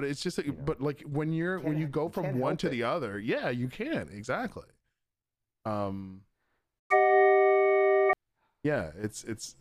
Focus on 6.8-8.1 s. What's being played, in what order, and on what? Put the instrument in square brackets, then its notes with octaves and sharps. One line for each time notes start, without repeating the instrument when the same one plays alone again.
[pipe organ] G4 D#5 F#5